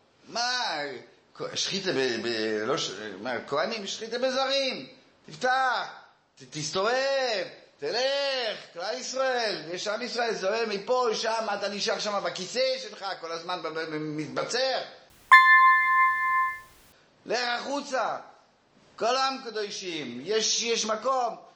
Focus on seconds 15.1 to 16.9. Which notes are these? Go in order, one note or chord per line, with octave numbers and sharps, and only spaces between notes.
C6 A6 C7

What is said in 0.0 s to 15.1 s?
מה, שחיתה ב... ב לא, מה, כהנים שחיתה בזרים, תפתח, ת, תסתובב, תלך, כלל ישראל, יש עם ישראל, זוהר מפה, שם, אתה נשאר שם בכיסא שלך, כל הזמן מתבצר,